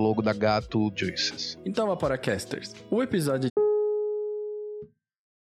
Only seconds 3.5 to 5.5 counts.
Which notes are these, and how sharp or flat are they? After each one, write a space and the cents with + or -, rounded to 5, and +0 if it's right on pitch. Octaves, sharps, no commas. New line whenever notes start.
G#4 +20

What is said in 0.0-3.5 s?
logo da Gato Juices. Então, Vaporacasters, o episódio